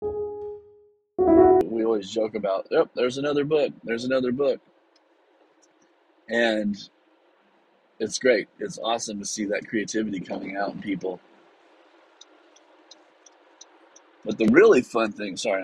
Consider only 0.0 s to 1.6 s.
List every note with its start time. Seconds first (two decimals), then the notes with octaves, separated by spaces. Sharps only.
0.02 G#4
1.18 F#4
1.27 E4
1.37 F#4